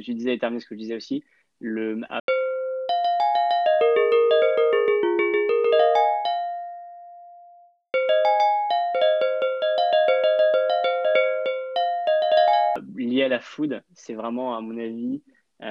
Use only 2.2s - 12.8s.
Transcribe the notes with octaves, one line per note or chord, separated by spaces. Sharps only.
C5
F5
F5
G#5
F5
F5
D#5
A#4
G#4
A#4
D#5
C5
A#4
G#4
G#4
F4
G#4
G#4
A#4
A#4
D#5
F5
G#5
F5
C5
D#5
G#5
G#5
F5
C5
D#5
C5
C5
D#5
F5
D#5
C5
D#5
D#5
C5
F5
C5
D#5
C5
C5
F5
D#5
F5
D#5
F5
G#5
F5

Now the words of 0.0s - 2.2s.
tu disais et terminer ce que je disais aussi, le